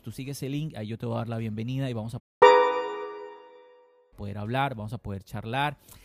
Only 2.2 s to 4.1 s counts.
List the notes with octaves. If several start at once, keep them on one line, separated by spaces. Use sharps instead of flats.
G#4 B4 A#5 D6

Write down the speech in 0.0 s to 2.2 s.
Tú sigues el link, ahí yo te voy a dar la bienvenida y vamos a